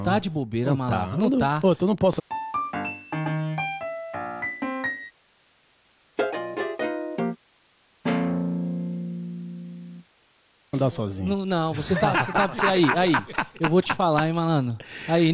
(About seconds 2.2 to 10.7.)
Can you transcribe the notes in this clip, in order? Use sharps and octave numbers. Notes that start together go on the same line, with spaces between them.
A5
D6
G1
E7
D#3
D#3
G5
E5
A#1
B6
C4
A#6
G#4 C5 E5 F5
B1 A3 F4 D5 D#5 G#5
F4 G4 G#4 D5 E5
D#4 F4 B4 D#5
F3 A#3 G4
F3 A#3 C4 A4 C#5 F5